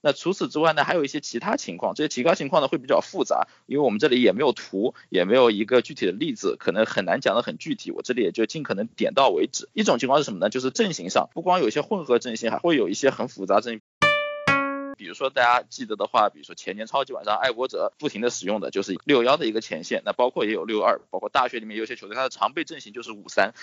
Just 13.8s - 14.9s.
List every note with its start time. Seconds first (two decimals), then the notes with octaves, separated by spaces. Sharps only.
14.02 D5
14.47 C#4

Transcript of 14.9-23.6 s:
比如说大家记得的话，比如说前年超级晚上爱国者不停的使用的就是六幺的一个前线，那包括也有六二，包括大学里面有些球队它的常备阵型就是五三。